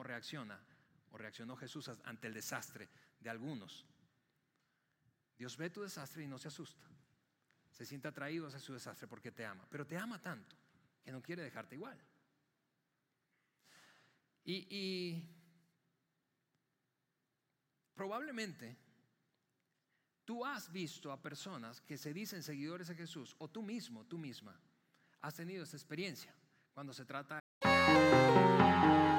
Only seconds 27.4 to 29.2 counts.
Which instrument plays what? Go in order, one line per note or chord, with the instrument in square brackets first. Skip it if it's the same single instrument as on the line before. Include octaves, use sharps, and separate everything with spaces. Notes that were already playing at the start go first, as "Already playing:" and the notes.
[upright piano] F2 [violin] C#5
[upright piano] D#3
[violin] C5
[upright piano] C3
[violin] A#4
[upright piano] F#3
[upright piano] F2 [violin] G#4
[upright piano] D#3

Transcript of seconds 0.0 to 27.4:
reacciona o reaccionó Jesús ante el desastre de algunos. Dios ve tu desastre y no se asusta. Se siente atraído hacia su desastre porque te ama. Pero te ama tanto que no quiere dejarte igual. Y, probablemente tú has visto a personas que se dicen seguidores de Jesús, o tú mismo, tú misma, has tenido esa experiencia cuando se trata